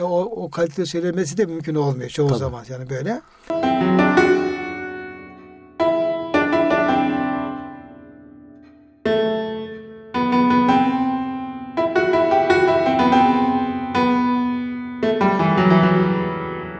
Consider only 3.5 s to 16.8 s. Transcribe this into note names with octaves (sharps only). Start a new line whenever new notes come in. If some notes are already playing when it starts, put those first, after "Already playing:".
Already playing: E4
C4
F#3
D4
F#4
E4
D4
E4
D4
C4
A3
B3
B3
B3
C4
E4
F#4
E4
G4
F#4
E4
C4
B3
C4
B3
A3
G3
E3
F#3
E3
F#3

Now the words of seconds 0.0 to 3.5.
E, o, o kalitede söylemesi de mümkün olmuyor çoğu Tabii. zaman yani böyle.